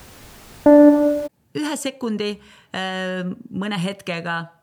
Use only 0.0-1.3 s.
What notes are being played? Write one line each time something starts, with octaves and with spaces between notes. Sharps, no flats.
D4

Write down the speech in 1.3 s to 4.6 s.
ühe sekundi, äh, mõne hetkega